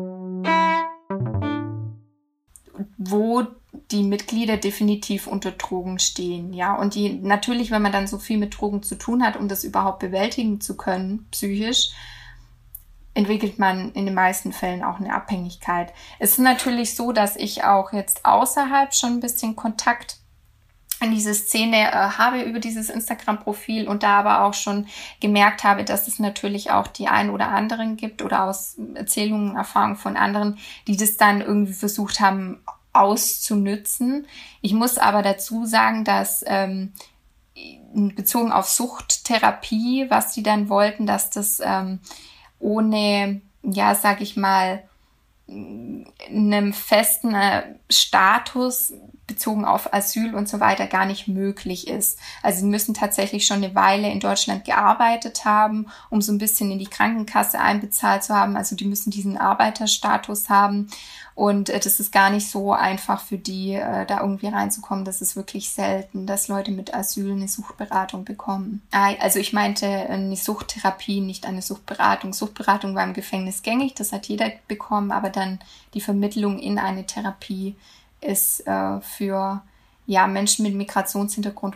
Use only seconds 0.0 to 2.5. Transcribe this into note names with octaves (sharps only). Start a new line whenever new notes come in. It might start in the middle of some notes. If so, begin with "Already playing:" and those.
Already playing: F#3
E4
G3
B2
A2
G2
A2 D4